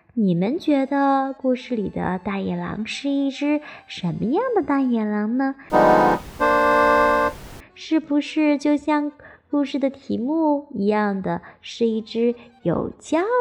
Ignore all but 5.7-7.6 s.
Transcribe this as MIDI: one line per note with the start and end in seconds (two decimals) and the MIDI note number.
5.72 6.14 50
5.72 6.14 53
5.72 6.14 55
5.72 6.14 56
5.72 6.14 59
5.72 6.14 63
6.40 7.27 58
6.40 7.27 62
6.40 7.27 72